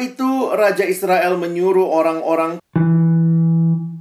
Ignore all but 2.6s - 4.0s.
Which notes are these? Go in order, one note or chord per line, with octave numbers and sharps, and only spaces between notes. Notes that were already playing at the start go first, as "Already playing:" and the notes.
E3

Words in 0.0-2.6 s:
itu raja Israel menyuruh orang-orang